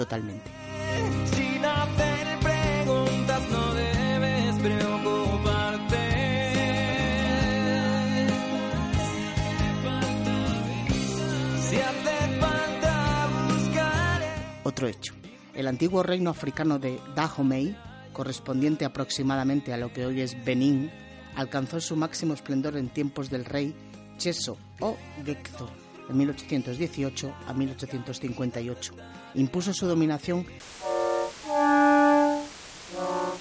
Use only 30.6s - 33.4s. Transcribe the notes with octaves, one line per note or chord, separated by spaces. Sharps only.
F4 A#4 C#5 D5 F#5 A#5
D4 G#5
F3 F#3 D4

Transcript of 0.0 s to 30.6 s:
totalmente. Otro hecho. El antiguo reino africano de Dahomey, correspondiente aproximadamente a lo que hoy es Benín, alcanzó su máximo esplendor en tiempos del rey Cheso o Gekzo, de 1818 a 1858. Impuso su dominación